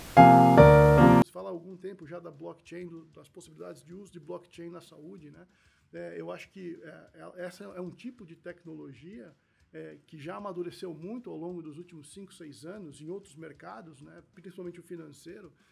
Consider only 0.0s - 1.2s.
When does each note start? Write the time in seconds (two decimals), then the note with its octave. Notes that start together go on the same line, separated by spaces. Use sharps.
0.17 C3 F3 A#3 F5 G#5
0.57 D2 A#4 D5
0.98 C3 F3 A#3